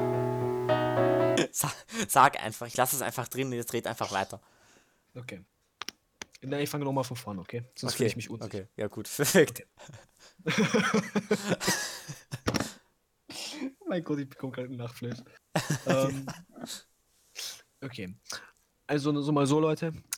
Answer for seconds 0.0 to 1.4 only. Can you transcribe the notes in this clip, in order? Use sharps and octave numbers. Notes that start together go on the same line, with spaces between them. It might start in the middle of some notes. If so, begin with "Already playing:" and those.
Already playing: B2 E4 G#4
B2
B2
B2 D#4 F#4
B2 C#4 E4
E4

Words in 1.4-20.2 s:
Sag, sag einfach, ich lasse es einfach drin und jetzt red einfach weiter. Okay. Nein, ich fange nochmal von vorne, okay? Sonst fühle ich mich unsicher. Okay, ja gut, perfekt. mein Gott, ich bekomme gerade einen Nachflash. ähm, okay. Also, so mal so, Leute.